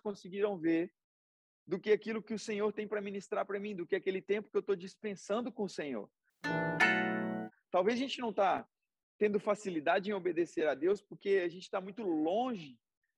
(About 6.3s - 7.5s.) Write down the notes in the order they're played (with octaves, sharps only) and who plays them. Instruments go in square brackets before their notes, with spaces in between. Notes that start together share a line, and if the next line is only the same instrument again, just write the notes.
[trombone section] A#1 D#3 E3 [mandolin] D4
[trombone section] B2 F#3 A3 [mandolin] E4 F#5 A#5 [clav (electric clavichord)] F4 A4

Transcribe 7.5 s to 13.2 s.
Talvez a gente não está tendo facilidade em obedecer a Deus porque a gente está muito longe